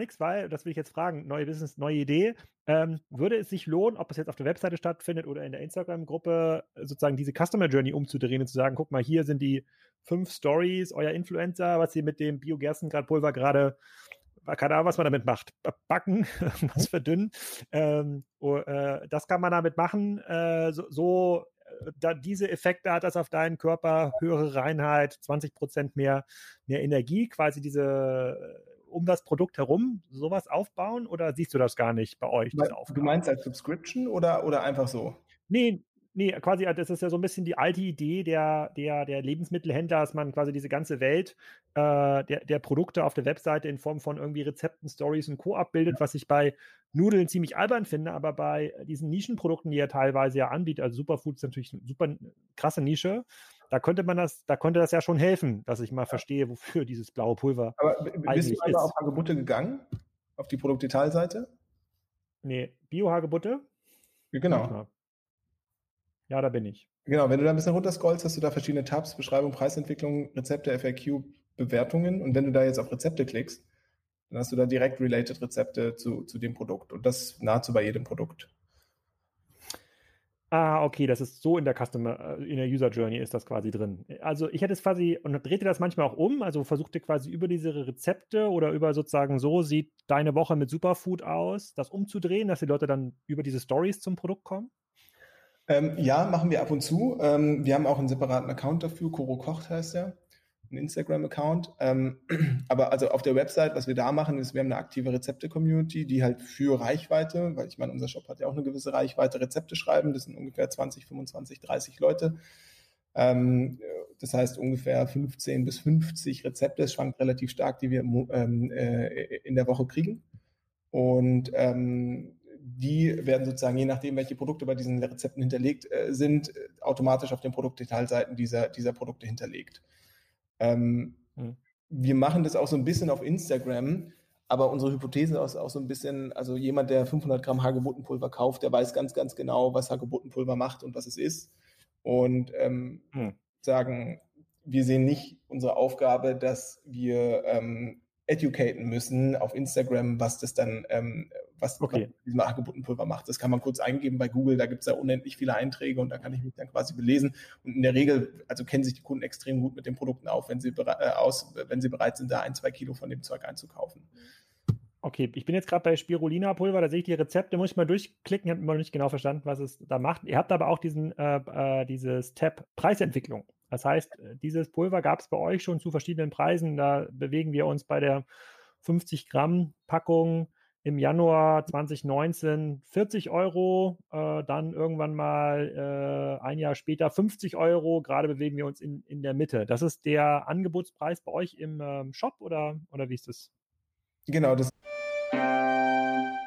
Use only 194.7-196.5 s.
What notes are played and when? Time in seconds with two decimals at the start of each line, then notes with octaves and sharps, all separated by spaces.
194.85 D5
195.33 C3 G5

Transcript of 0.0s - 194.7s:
nichts, weil, das will ich jetzt fragen, neue Business, neue Idee. Ähm, würde es sich lohnen, ob es jetzt auf der Webseite stattfindet oder in der Instagram-Gruppe, sozusagen diese Customer Journey umzudrehen und zu sagen, guck mal, hier sind die fünf Stories, euer Influencer, was ihr mit dem Biogerstengrad-Pulver gerade, keine Ahnung, was man damit macht, backen, was verdünnen. Ähm, oh, äh, das kann man damit machen. Äh, so, so da diese Effekte hat das auf deinen Körper, höhere Reinheit, 20 Prozent mehr, mehr Energie, quasi diese um das Produkt herum sowas aufbauen oder siehst du das gar nicht bei euch? Du meinst als Subscription oder, oder einfach so? Nee, Nee, quasi, das ist ja so ein bisschen die alte Idee der, der, der Lebensmittelhändler, dass man quasi diese ganze Welt äh, der, der Produkte auf der Webseite in Form von irgendwie Rezepten, Stories und Co. abbildet, was ich bei Nudeln ziemlich albern finde, aber bei diesen Nischenprodukten, die er teilweise ja anbietet, also Superfood ist natürlich eine super krasse Nische, da könnte man das, da könnte das ja schon helfen, dass ich mal verstehe, wofür dieses blaue Pulver. Aber bist du also auf Hagebutte gegangen? Auf die Produktdetailseite? Nee, Bio-Hagebutte? Genau. Manchmal. Ja, da bin ich. Genau, wenn du da ein bisschen runterscrollst, hast du da verschiedene Tabs, Beschreibung, Preisentwicklung, Rezepte, FAQ, Bewertungen. Und wenn du da jetzt auf Rezepte klickst, dann hast du da direkt related Rezepte zu, zu dem Produkt. Und das nahezu bei jedem Produkt. Ah, okay, das ist so in der Customer, äh, in der User Journey ist das quasi drin. Also ich hätte es quasi, und drehte das manchmal auch um, also versuchte quasi über diese Rezepte oder über sozusagen so sieht deine Woche mit Superfood aus, das umzudrehen, dass die Leute dann über diese Stories zum Produkt kommen? Ähm, ja, machen wir ab und zu. Ähm, wir haben auch einen separaten Account dafür. Koro Kocht heißt der. Ein Instagram-Account. Ähm, aber also auf der Website, was wir da machen, ist, wir haben eine aktive Rezepte-Community, die halt für Reichweite, weil ich meine, unser Shop hat ja auch eine gewisse Reichweite, Rezepte schreiben. Das sind ungefähr 20, 25, 30 Leute. Ähm, das heißt ungefähr 15 bis 50 Rezepte. Es schwankt relativ stark, die wir ähm, äh, in der Woche kriegen. Und ähm, die werden sozusagen, je nachdem, welche Produkte bei diesen Rezepten hinterlegt äh, sind, automatisch auf den Produktdetailseiten dieser, dieser Produkte hinterlegt. Ähm, mhm. Wir machen das auch so ein bisschen auf Instagram, aber unsere Hypothese ist auch so ein bisschen, also jemand, der 500 Gramm Hagebuttenpulver kauft, der weiß ganz, ganz genau, was Hagebuttenpulver macht und was es ist. Und ähm, mhm. sagen, wir sehen nicht unsere Aufgabe, dass wir ähm, educaten müssen auf Instagram, was das dann, ähm, was, okay. was diesem Hagebuttenpulver macht. Das kann man kurz eingeben bei Google, da gibt es ja unendlich viele Einträge und da kann ich mich dann quasi belesen. Und in der Regel, also kennen sich die Kunden extrem gut mit den Produkten auf, wenn sie, äh, aus, wenn sie bereit sind, da ein, zwei Kilo von dem Zeug einzukaufen. Okay, ich bin jetzt gerade bei Spirulina-Pulver, da sehe ich die Rezepte, muss ich mal durchklicken, habe immer noch nicht genau verstanden, was es da macht. Ihr habt aber auch diesen, äh, äh, dieses Tab Preisentwicklung. Das heißt, äh, dieses Pulver gab es bei euch schon zu verschiedenen Preisen. Da bewegen wir uns bei der 50 Gramm Packung im Januar 2019 40 Euro, äh, dann irgendwann mal äh, ein Jahr später 50 Euro. Gerade bewegen wir uns in, in der Mitte. Das ist der Angebotspreis bei euch im ähm, Shop oder, oder wie ist das? Genau, das